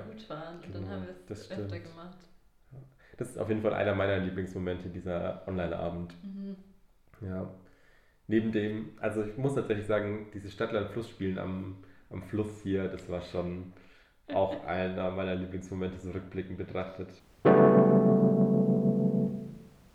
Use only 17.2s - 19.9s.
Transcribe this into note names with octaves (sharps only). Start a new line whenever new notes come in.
C#3 E3 F#3 G3 A3 B3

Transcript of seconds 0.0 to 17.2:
gut waren. Und genau, dann haben wir es öfter gemacht. Das ist auf jeden Fall einer meiner Lieblingsmomente, dieser Online-Abend. Mhm. Ja. Neben dem, also ich muss tatsächlich sagen, diese Stadtland-Fluss-Spielen am, am Fluss hier, das war schon auch einer meiner Lieblingsmomente, so rückblickend betrachtet.